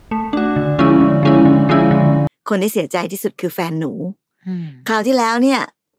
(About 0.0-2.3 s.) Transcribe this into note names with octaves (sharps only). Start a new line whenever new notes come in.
A3
D4 F#4
D3
F3 G#3 C#4 E4
D3
F3 G#3 C#4 E4
D3
F3 G#3 C#4 E4
D3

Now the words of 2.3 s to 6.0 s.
คนที่เสียใจที่สุดคือแฟนหนูอืมคราวที่แล้วเนี่ย